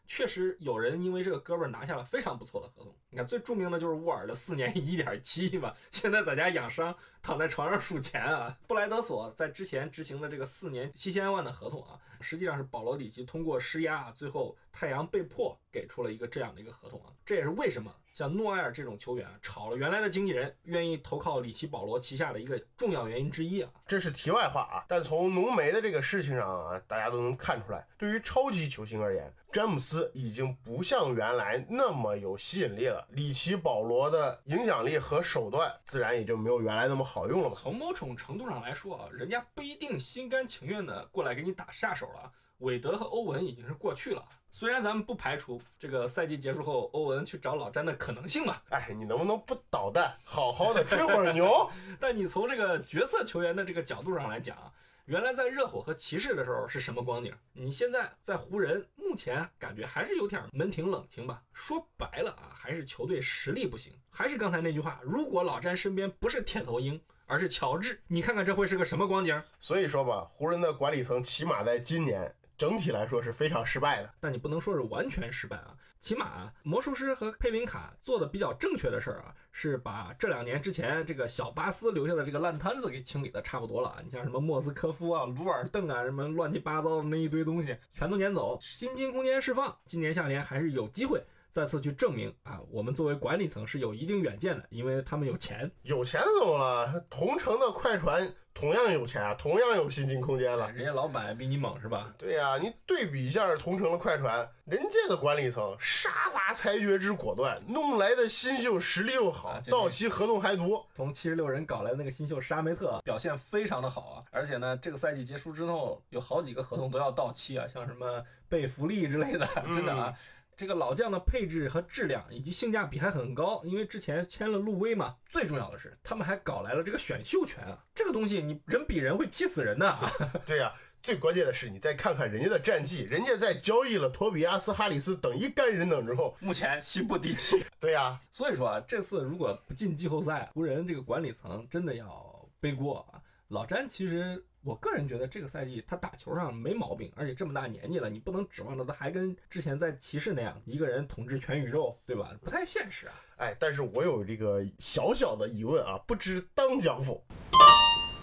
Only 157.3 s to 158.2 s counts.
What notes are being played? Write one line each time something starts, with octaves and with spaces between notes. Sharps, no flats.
C6
D5
A#5